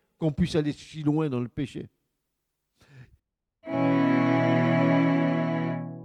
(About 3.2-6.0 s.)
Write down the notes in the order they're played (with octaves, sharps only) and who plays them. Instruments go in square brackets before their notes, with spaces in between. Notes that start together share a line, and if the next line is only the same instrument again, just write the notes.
[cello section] B2 E3 C#4 E4